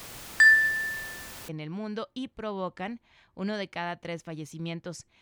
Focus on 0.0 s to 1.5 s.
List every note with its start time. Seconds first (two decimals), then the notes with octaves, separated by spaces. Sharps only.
0.40 A6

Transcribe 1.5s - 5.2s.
en el mundo y provocan uno de cada tres fallecimientos.